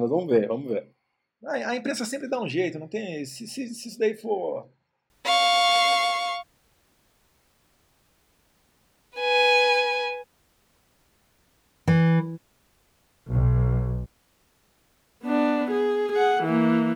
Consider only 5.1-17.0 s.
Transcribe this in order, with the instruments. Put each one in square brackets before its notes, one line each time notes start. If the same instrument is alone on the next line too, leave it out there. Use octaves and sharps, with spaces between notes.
[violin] F5 C#6
B4 G#5
[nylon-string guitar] E3
[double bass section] B1
[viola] B3 D4
G#4
G#4 F#5
E3 A#3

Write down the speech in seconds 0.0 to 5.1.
Mas vamos ver, vamos ver. A, a imprensa sempre dá um jeito, não tem. Se, se, se isso daí for.